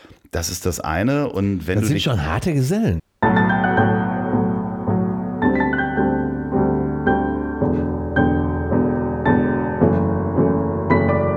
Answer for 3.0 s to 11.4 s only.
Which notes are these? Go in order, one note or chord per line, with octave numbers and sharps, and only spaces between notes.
B1 A2 F#3 A5 A6
A5 A6
G5 G6
F#5 F#6
B1 A2 F#3 G5 G6
B1 A2 F#3
B1 A2 F#3
D2 D3 G3 C4 A5 A6
B6
A5 A6
F#6
G5 G6
D2 D3 G3 C4 G5 G6
D2 D3 G3 C4
D2 D3 G3 C4 G5 G6
E1 E2 D3
E1 E2 D3 G5 G6
E1 E2 D3
E1 E2 D3 A5 A6
F#1 F#2 E3 A3
F#1 F#2 E3 A3
F#1 F#2 E3 A3 B5 B6
D5 D6